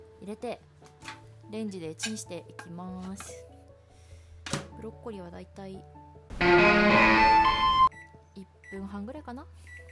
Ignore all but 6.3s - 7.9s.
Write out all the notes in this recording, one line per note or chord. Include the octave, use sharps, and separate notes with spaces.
F3
G#3
A2
A5
C6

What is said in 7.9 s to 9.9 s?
1分半ぐらいかな